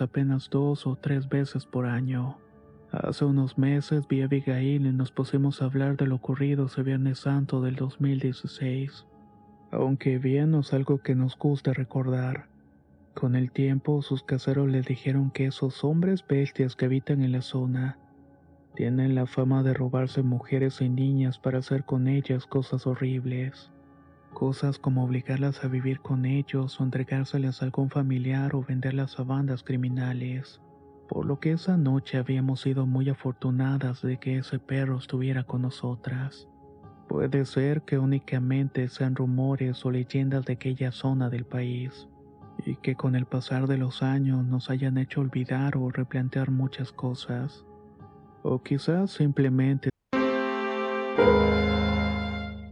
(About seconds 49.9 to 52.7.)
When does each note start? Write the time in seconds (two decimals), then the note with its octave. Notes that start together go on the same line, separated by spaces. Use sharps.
50.13 A3 C4 G4
51.18 D#2 G#2 G#3 A#4 B4 F5